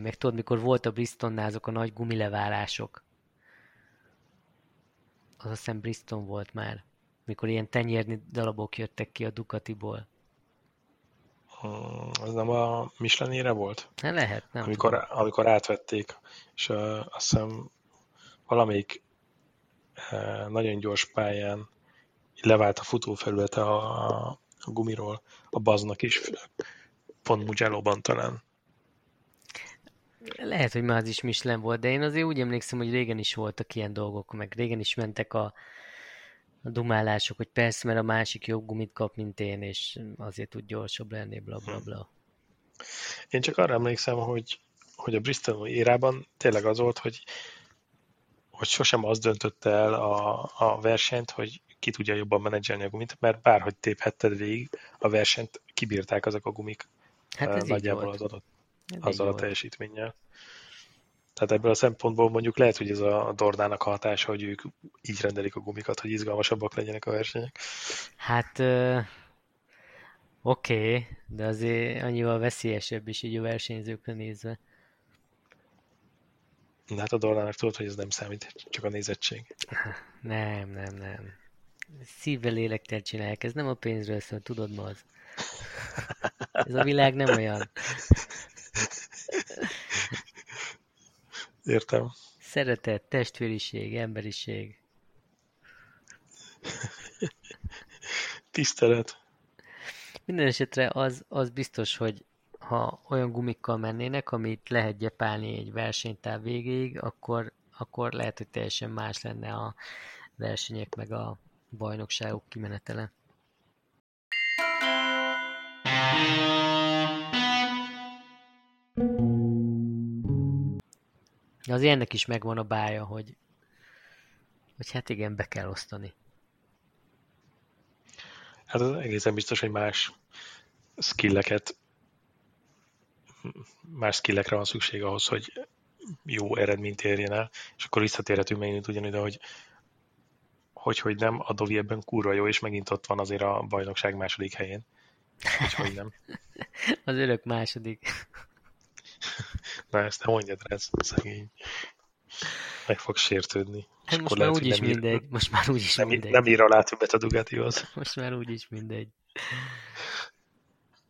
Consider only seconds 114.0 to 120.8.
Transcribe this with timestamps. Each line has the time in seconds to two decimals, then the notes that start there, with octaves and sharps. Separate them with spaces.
114.32 A#6 C7 F7
114.58 E4 F6
114.81 C4 E4 F#6 G7
115.86 C3
116.12 D#3
117.34 B3
118.97 A#3 B3
119.18 A#2
120.24 G2 C#3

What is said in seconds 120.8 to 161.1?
Az ennek is megvan a bája, hogy, hogy hát igen, be kell osztani. Hát az egészen biztos, hogy más skilleket más skillekre van szükség ahhoz, hogy jó eredményt érjen el, és akkor visszatérhetünk megint ugyanide, hogy hogy, hogy nem, a Dovi ebben kurva jó, és megint ott van azért a bajnokság második helyén. Hogy, hogy nem. Az örök második. Na ezt nem mondjad rá, ez szegény. Meg fog sértődni. Hát most már úgyis mindegy. Ír, most már úgyis nem, mindegy. Nem ír alá többet a Dugatihoz. Most már úgyis mindegy.